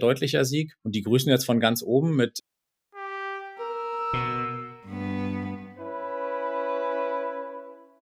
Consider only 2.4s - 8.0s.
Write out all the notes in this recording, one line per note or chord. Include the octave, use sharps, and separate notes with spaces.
G4
A#4 E6
B2
G2 B3
C#4 E4 B4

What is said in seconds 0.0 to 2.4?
deutlicher Sieg. Und die grüßen jetzt von ganz oben mit